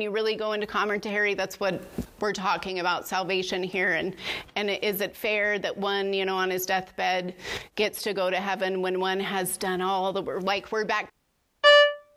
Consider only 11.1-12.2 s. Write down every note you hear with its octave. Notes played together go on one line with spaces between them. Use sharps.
D5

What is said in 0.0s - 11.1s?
you really go into commentary that's what we're talking about salvation here and and is it fair that one you know on his deathbed gets to go to heaven when one has done all the work like we're back